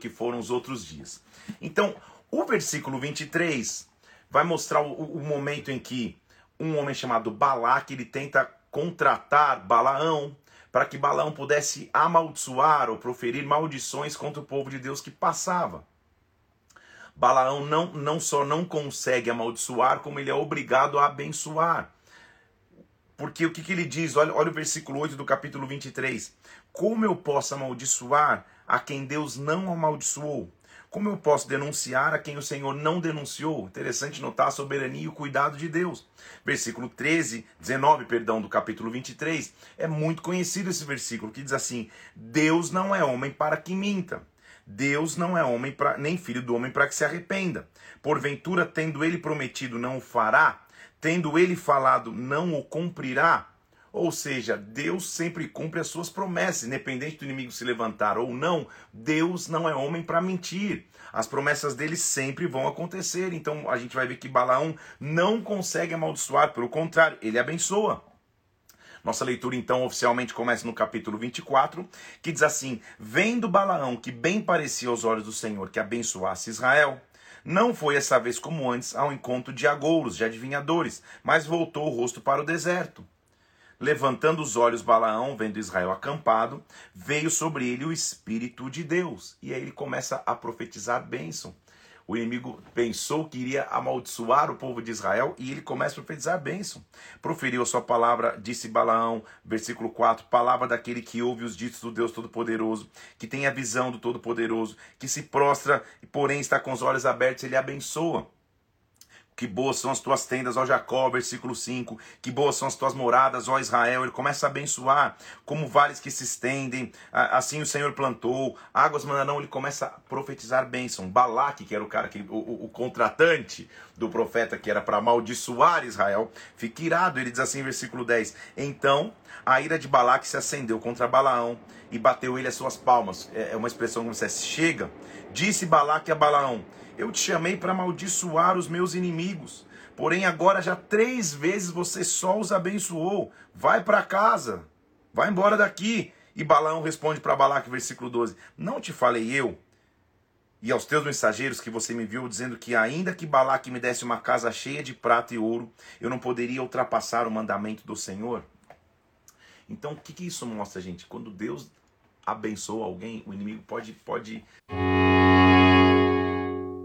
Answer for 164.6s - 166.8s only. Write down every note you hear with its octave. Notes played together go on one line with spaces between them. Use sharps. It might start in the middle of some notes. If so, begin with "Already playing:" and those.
F#2 F#4 G#4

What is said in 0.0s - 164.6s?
que foram os outros dias. Então, o versículo 23 vai mostrar o, o momento em que um homem chamado Balaque ele tenta contratar Balaão para que Balaão pudesse amaldiçoar ou proferir maldições contra o povo de Deus que passava. Balaão não, não só não consegue amaldiçoar, como ele é obrigado a abençoar. Porque o que, que ele diz? Olha, olha o versículo 8 do capítulo 23. Como eu posso amaldiçoar a quem Deus não amaldiçoou? Como eu posso denunciar a quem o Senhor não denunciou? Interessante notar a soberania e o cuidado de Deus. Versículo 13, 19, perdão, do capítulo 23. É muito conhecido esse versículo que diz assim: Deus não é homem para que minta. Deus não é homem pra, nem filho do homem para que se arrependa. Porventura, tendo ele prometido, não o fará? Tendo ele falado, não o cumprirá? Ou seja, Deus sempre cumpre as suas promessas, independente do inimigo se levantar ou não. Deus não é homem para mentir. As promessas dele sempre vão acontecer. Então a gente vai ver que Balaão não consegue amaldiçoar, pelo contrário, ele abençoa. Nossa leitura então oficialmente começa no capítulo 24, que diz assim: Vendo Balaão que bem parecia aos olhos do Senhor que abençoasse Israel, não foi essa vez como antes ao encontro de agouros, de adivinhadores, mas voltou o rosto para o deserto. Levantando os olhos, Balaão, vendo Israel acampado, veio sobre ele o Espírito de Deus. E aí ele começa a profetizar bênção. O inimigo pensou que iria amaldiçoar o povo de Israel e ele começa a profetizar bênção. Proferiu a sua palavra, disse Balaão, versículo 4, palavra daquele que ouve os ditos do Deus Todo-Poderoso, que tem a visão do Todo-Poderoso, que se prostra, porém está com os olhos abertos, ele abençoa. Que boas são as tuas tendas, ó Jacó, versículo 5. Que boas são as tuas moradas, ó Israel. Ele começa a abençoar, como vales que se estendem. Assim o Senhor plantou, águas mandarão. Ele começa a profetizar bênção. Balaque, que era o cara, que, o, o, contratante do profeta, que era para amaldiçoar Israel, fica irado. Ele diz assim, versículo 10: Então a ira de Balaque se acendeu contra Balaão e bateu ele as suas palmas. É, é uma expressão como se chega. Disse Balaque a Balaão eu te chamei para amaldiçoar os meus inimigos. Porém, agora já três vezes você só os abençoou. Vai para casa. Vai embora daqui. E Balaão responde para Balaque, versículo 12: Não te falei eu e aos teus mensageiros que você me enviou, dizendo que ainda que Balaque me desse uma casa cheia de prata e ouro, eu não poderia ultrapassar o mandamento do Senhor? Então, o que, que isso mostra, gente? Quando Deus abençoa alguém, o inimigo pode, pode